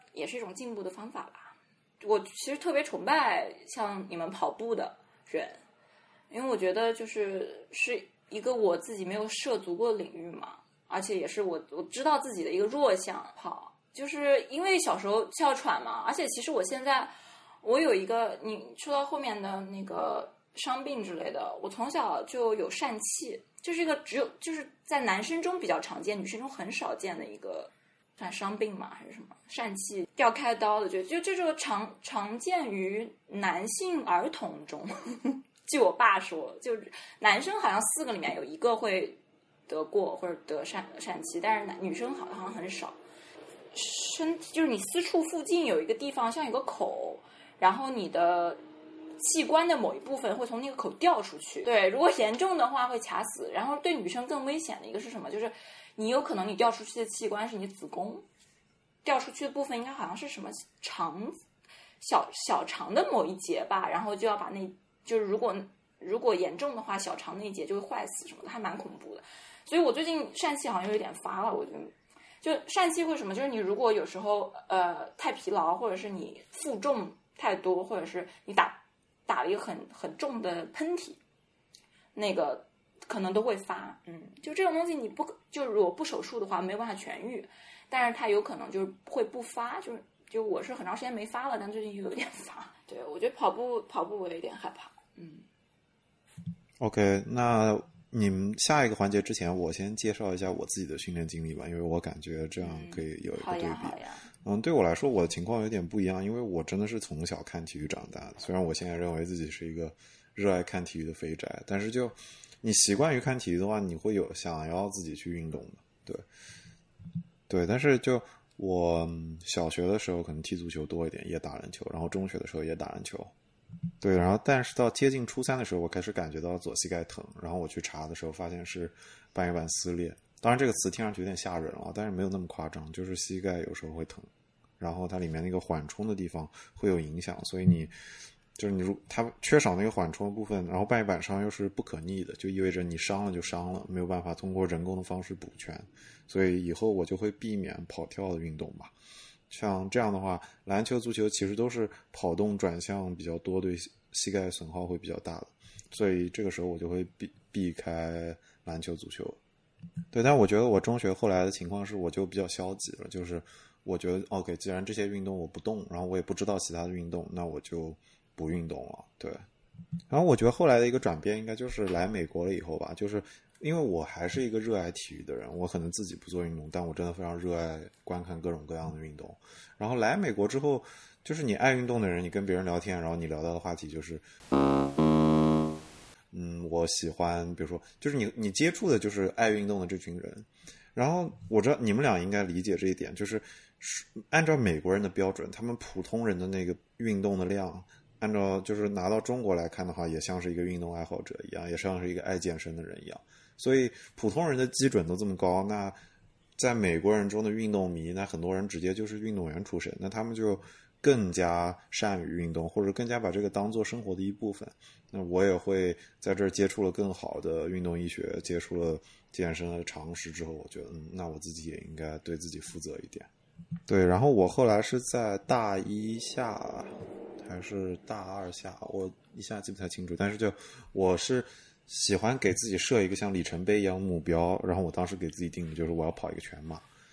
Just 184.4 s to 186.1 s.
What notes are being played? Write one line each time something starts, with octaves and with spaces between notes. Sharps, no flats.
C#2
D#2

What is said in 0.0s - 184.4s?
也是一种进步的方法吧。我其实特别崇拜像你们跑步的人，因为我觉得就是是一个我自己没有涉足过领域嘛，而且也是我我知道自己的一个弱项。跑，就是因为小时候哮喘嘛，而且其实我现在我有一个你说到后面的那个伤病之类的，我从小就有疝气。就是一个只有就是在男生中比较常见，女生中很少见的一个算伤病嘛，还是什么疝气掉开刀的，就就这个常常见于男性儿童中。据我爸说，就男生好像四个里面有一个会得过或者得疝疝气，但是男女生好像很少。身体就是你私处附近有一个地方像有个口，然后你的。器官的某一部分会从那个口掉出去，对，如果严重的话会卡死。然后对女生更危险的一个是什么？就是你有可能你掉出去的器官是你子宫，掉出去的部分应该好像是什么肠小小肠的某一节吧，然后就要把那，就是如果如果严重的话，小肠那一节就会坏死什么的，还蛮恐怖的。所以我最近疝气好像有点发了，我觉得就疝气会什么？就是你如果有时候呃太疲劳，或者是你负重太多，或者是你打。打了一个很很重的喷嚏，那个可能都会发，嗯，就这种东西你不就如果不手术的话没有办法痊愈，但是它有可能就是会不发，就是就我是很长时间没发了，但最近又有点发， 对我觉得跑步跑步我有点害怕，嗯。OK，那 你们下一个环节之前，我先介绍一下我自己的训练经历吧，因为我感觉这样可以有一个对比。嗯，嗯对我来说，我的情况有点不一样，因为我真的是从小看体育长大的。虽然我现在认为自己是一个热爱看体育的肥宅，但是就你习惯于看体育的话，你会有想要自己去运动的。对，对，但是就我小学的时候可能踢足球多一点，也打篮球，然后中学的时候也打篮球。对，然后但是到接近初三的时候，我开始感觉到左膝盖疼，然后我去查的时候发现是半月板撕裂。当然这个词听上去有点吓人了，但是没有那么夸张，就是膝盖有时候会疼，然后它里面那个缓冲的地方会有影响，所以你就是你如它缺少那个缓冲的部分，然后半月板伤又是不可逆的，就意味着你伤了就伤了，没有办法通过人工的方式补全，所以以后我就会避免跑跳的运动吧。像这样的话，篮球、足球其实都是跑动转向比较多，对膝盖损耗会比较大的，所以这个时候我就会避避开篮球、足球。对，但我觉得我中学后来的情况是，我就比较消极了，就是 我觉得 OK，既然这些运动我不动，然后我也不知道其他的运动，那我就 不运动了。对，然后我觉得后来的一个转变，应该就是来美国了以后吧，就是。因为我还是一个热爱体育的人，我可能自己不做运动，但我真的非常热爱观看各种各样的运动。然后来美国之后，就是你爱运动的人，你跟别人聊天，然后你聊到的话题就是，